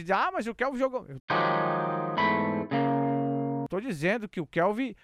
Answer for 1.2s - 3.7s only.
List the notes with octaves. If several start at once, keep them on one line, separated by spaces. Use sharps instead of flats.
D#3 F3 F#3 G#3 D#4 G4
E2 G#2 A3 B5
C#3 A#3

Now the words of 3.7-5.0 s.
tô dizendo que o Kelvin.